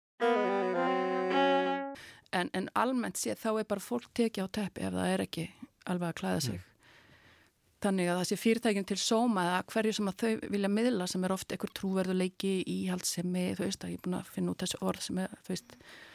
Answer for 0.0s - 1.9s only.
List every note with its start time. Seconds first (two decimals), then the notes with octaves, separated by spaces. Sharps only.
0.21 A#3 B3
0.35 G#3
0.45 F#3
0.49 G3
0.62 F#3
0.74 F3 C4
0.87 F#3
1.31 C#4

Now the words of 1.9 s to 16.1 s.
en, en almennt sé þá er bara fólk tekið á teppi ef það er ekki alveg að klæða sig. Þannig að það sé fyrirtækjum til sóma eða hverju sem að þau vilja miðla sem er oft einhver trúverðuleiki íhaldsemi, þú veist að ég er búin að finna út þessu orð sem er, þú veist.